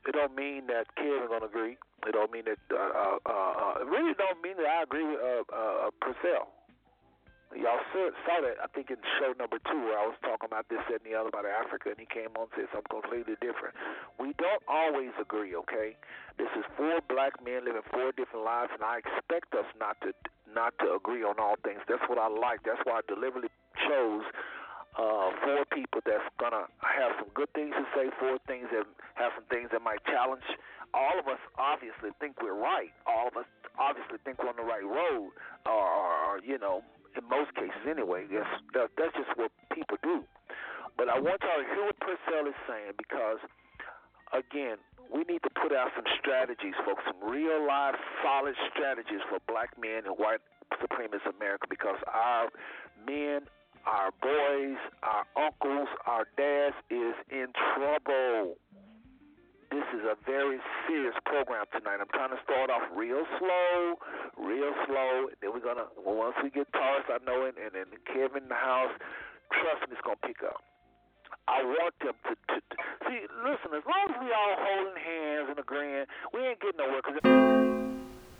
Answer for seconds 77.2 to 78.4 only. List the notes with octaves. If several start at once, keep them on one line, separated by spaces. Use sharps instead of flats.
A3 C4 F#4 C5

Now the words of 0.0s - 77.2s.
It don't mean that Kevin gonna agree. It don't mean that. Uh, uh, uh, it really don't mean that I agree with uh, uh, Purcell. Y'all saw, that, I think, in show number two, where I was talking about this, and the other about Africa, and he came on and said something completely different. We don't always agree, okay? This is four black men living four different lives, and I expect us not to not to agree on all things. That's what I like. That's why I deliberately chose uh, four people that's gonna have some good things to say, four things that have some things that might challenge. All of us obviously think we're right. All of us obviously think we're on the right road, or, or you know, most cases anyway. That's that, that's just what people do. But I want y'all to hear what Purcell is saying because, again, we need to put out some strategies, folks, some real life solid strategies for black men in white supremacist America because our men, our boys, our uncles, our dads is in trouble. This is a very serious program tonight. I'm trying to start off real slow, real slow. Then we're gonna once we get Taurus, I know, and, and then Kevin in the house, trust me, it's gonna pick up. I want them to, to, to see. Listen, as long as we all holding hands and agreeing, we ain't getting nowhere because